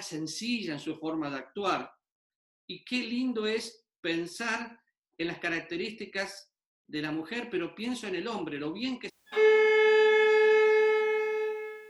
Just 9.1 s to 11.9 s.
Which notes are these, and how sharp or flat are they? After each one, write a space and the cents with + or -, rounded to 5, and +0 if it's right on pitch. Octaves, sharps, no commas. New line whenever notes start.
A4 -30 G#5 +40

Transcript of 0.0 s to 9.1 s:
sencilla en su forma de actuar. Y qué lindo es pensar en las características de la mujer, pero pienso en el hombre, lo bien que